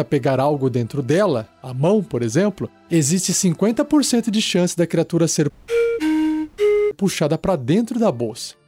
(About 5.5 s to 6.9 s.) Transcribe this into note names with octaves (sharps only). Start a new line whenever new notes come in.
A#4
D#4
G#4